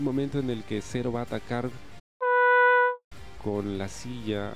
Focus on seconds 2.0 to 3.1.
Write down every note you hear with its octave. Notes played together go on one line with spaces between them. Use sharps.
B4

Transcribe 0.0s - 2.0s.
un momento en el que Zero va a atacar